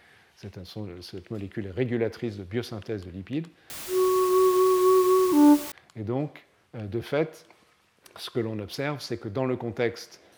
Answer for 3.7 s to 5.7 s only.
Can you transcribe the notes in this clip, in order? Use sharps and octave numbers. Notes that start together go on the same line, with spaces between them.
F#4
D4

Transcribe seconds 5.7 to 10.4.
Et donc, euh, de fait, ce que l'on observe, c'est que dans le contexte,